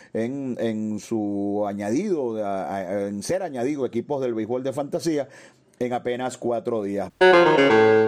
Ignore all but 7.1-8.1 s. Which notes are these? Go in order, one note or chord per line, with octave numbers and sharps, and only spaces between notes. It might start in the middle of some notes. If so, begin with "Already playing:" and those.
F#3
F3
D#3
C#3
A2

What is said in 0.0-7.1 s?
en, en su añadido, en ser añadido equipos del béisbol de fantasía en apenas cuatro días.